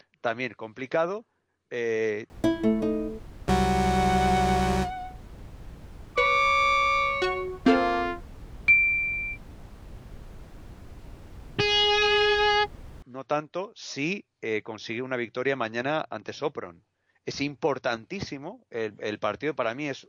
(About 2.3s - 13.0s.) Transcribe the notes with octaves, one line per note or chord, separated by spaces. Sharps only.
E4
A3
D#4
C2 F#3 G3 F#5
B4 C#5 D6
F#4 C#6
A#3 C4 F4 A4 F5
D7
G#4